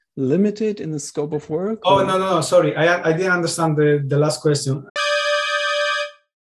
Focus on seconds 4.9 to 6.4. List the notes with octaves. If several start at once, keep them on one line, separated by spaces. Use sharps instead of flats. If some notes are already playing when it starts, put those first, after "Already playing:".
D5 D#6 G6 G#6